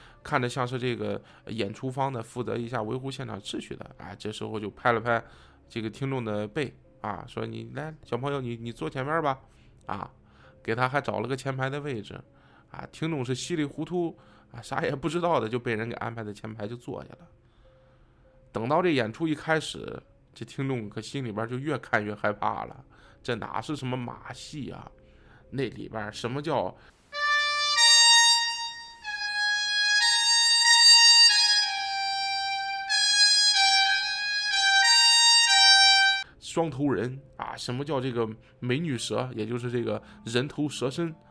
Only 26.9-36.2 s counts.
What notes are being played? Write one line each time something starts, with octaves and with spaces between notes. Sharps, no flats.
D5
A#5
G#5
A#5
A#5
G#5
G5
G#5
G5
G#5
G5
A#5
G5